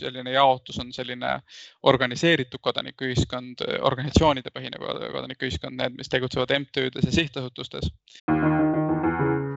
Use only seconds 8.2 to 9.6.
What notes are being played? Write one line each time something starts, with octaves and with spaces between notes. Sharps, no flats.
D#2
D#3
D#3
D#3
E2
E2
C#3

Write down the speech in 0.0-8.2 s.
selline jaotus on selline organiseeritud kodanikuühiskond, organisatsioonide põhine kodanikuühiskond, need, mis tegutsevad MTÜ-des ja sihtasutustes.